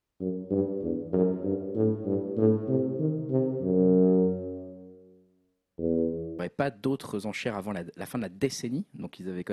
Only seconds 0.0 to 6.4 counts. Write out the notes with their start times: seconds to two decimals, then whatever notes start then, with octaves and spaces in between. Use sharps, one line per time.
0.20 F#2
0.51 G2
0.82 E2
1.13 F#2
1.44 G2
1.75 A2
2.06 G2
2.37 A2
2.68 C3
2.99 D#3
3.30 C3
3.61 F#2
5.78 E2